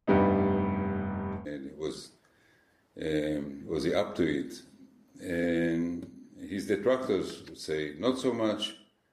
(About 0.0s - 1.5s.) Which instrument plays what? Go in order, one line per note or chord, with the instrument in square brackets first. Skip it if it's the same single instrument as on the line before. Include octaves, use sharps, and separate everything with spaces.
[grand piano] F1 G2 G3 B3 D#4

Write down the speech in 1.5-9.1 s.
Was, um, was he up to it? And his detractors would say, not so much.